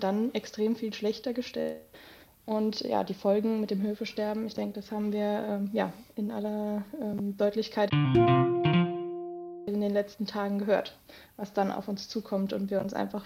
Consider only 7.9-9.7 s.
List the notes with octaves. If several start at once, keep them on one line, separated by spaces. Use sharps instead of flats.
D3
C3
A#2 F4
C3
D#3
F3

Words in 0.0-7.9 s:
dann extrem viel schlechter gestellt. Und ja, die Folgen mit dem Höfesterben, ich denke, das haben wir ähm, ja in aller ähm, Deutlichkeit